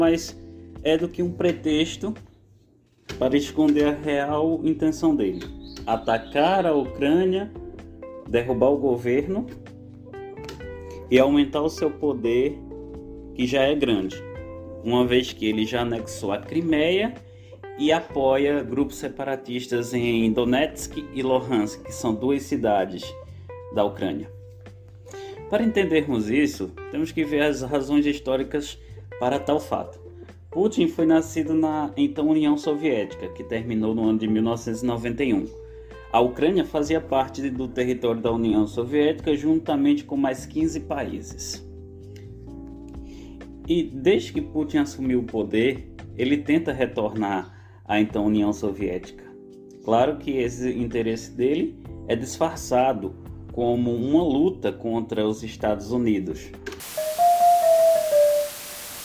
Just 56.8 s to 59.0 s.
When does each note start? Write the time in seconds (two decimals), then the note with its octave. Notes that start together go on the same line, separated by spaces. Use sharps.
56.97 D#5
57.19 F5
57.40 F5
57.62 E5
57.79 E5
57.95 D#5
58.12 D5